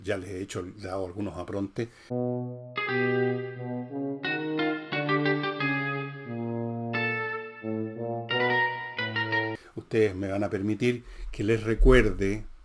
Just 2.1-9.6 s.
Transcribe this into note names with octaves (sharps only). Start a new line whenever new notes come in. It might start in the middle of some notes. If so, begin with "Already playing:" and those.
Already playing: B2
G#4
B2 G4
B2
C#3
D#3 F#4
F4
D3 F#4
G4
G4
G4
C#3 G#4
A#2
A4
A2
A#2
B2 A#4
B4
A#4
A2 B4
A#4
A#4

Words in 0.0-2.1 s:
ya les he hecho dado algunos aprontes,